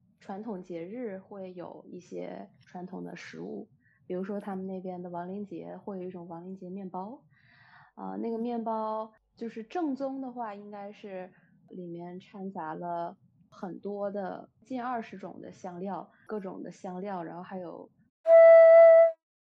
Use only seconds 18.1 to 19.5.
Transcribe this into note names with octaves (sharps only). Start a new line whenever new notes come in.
E5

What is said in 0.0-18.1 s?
传统节日会有一些传统的食物，比如说他们那边的亡灵节会有一种亡灵节面包，啊那个面包就是正宗的话，应该是里面掺杂了。很多的近二十种的香料，各种的香料，然后还有